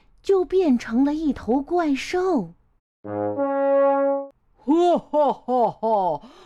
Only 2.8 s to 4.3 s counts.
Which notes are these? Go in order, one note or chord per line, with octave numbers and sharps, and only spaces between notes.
G#2
C#4